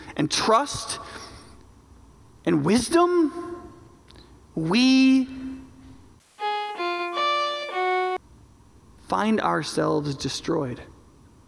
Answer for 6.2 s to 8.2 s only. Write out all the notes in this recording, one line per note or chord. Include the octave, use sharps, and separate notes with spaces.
G#4
F4
D5 D6
F#4